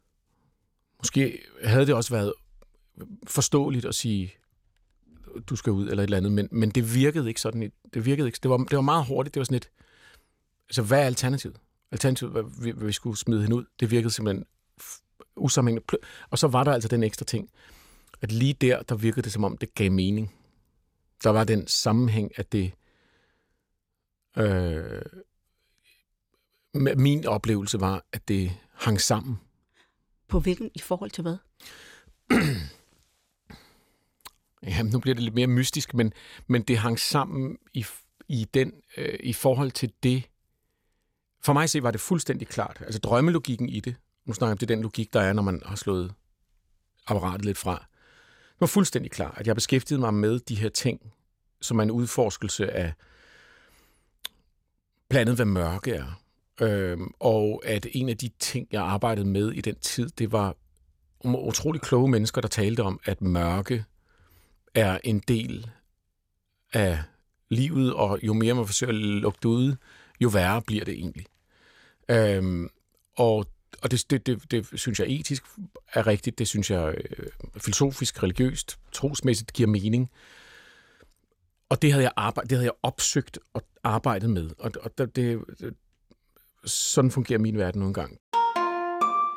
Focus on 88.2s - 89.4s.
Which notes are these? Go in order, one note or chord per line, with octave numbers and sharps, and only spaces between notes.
A#4
F4
D6